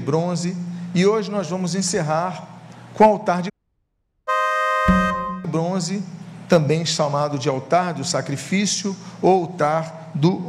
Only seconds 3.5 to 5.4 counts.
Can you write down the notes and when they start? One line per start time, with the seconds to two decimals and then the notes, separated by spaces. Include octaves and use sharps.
4.28 C5 D#5
4.88 F#3